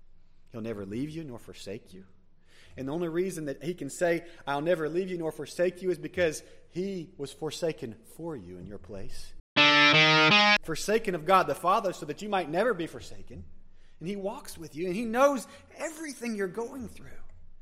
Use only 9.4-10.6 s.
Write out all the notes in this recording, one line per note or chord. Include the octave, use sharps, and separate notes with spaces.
D3
D#3
G#3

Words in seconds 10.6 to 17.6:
Forsaken of God the Father so that you might never be forsaken. And he walks with you and he knows everything you're going through.